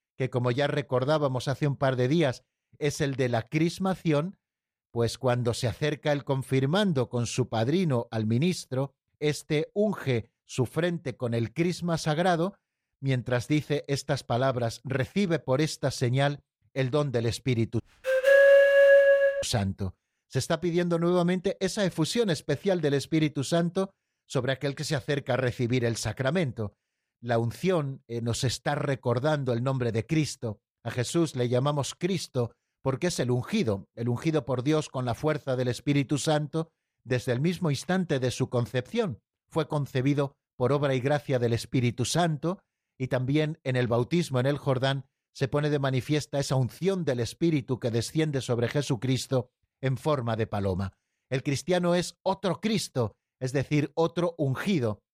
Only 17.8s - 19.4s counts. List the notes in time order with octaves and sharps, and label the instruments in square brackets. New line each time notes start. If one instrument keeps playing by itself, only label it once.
[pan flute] C5
C#5